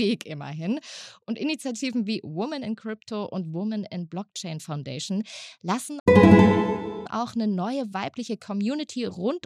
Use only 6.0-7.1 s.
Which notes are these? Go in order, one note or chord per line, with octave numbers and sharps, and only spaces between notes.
B4
G#3
E4
G#3
A4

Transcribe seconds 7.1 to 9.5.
auch eine neue weibliche Community rund